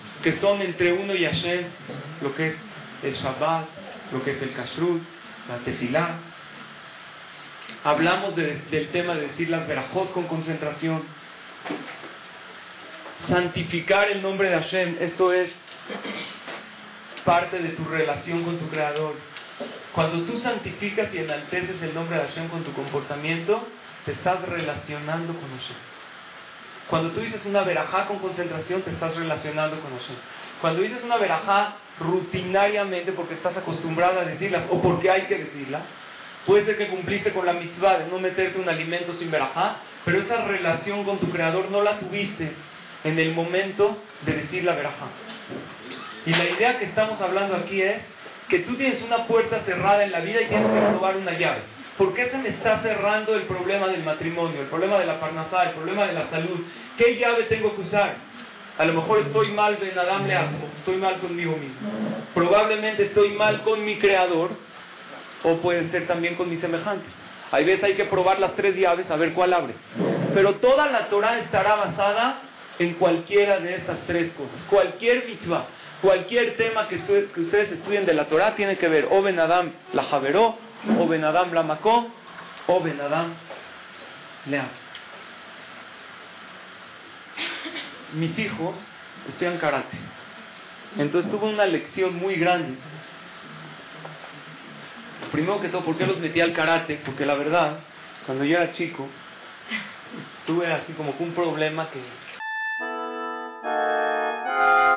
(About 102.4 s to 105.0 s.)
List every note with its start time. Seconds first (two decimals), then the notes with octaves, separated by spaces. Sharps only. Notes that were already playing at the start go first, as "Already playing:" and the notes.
Already playing: A5
102.80 B3 E4 A4
103.63 A#3 D#4 F#4 A4 G#5
104.45 C4 F4 G#4 F#5
104.60 F#5
104.66 F5
104.77 F#5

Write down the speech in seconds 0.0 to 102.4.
que son entre uno y Hashem, lo que es el Shabbat, lo que es el Kashrut, la Tefilá. Hablamos del tema de decir las verajot con concentración santificar el nombre de Hashem, esto es parte de tu relación con tu Creador. Cuando tú santificas y enalteces el nombre de Hashem con tu comportamiento, te estás relacionando con Hashem. Cuando tú dices una verajá con concentración, te estás relacionando con Hashem. Cuando dices una verajá rutinariamente porque estás acostumbrada a decirla o porque hay que decirla, puede ser que cumpliste con la mitzvah de no meterte un alimento sin verajá, pero esa relación con tu creador no la tuviste en el momento de decir la verajá. Y la idea que estamos hablando aquí es que tú tienes una puerta cerrada en la vida y tienes que probar una llave. ¿Por qué se me está cerrando el problema del matrimonio, el problema de la parnasá, el problema de la salud? ¿Qué llave tengo que usar? A lo mejor estoy mal Ben Adam le estoy mal conmigo mismo. Probablemente estoy mal con mi creador o puede ser también con mi semejante. Hay veces hay que probar las tres llaves a ver cuál abre. Pero toda la Torah estará basada en cualquiera de estas tres cosas. Cualquier mitzvah, cualquier tema que, ustedes estudien de la Torah tiene que ver o Ben Adam la Javeró, o Ben Adam la Macó, o Ben Adam le Mis hijos estudian karate. Entonces tuve una lección muy grande primero que todo, ¿por qué los metí al karate? Porque la verdad, cuando yo era chico, tuve así como un problema que